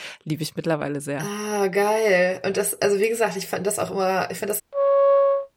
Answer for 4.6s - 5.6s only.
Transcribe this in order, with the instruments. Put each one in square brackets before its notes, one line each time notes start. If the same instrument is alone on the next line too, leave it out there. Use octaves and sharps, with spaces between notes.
[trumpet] C#5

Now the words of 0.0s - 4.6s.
liebe ich mittlerweile sehr. Ah geil und das also wie gesagt ich fand das auch immer ich fand das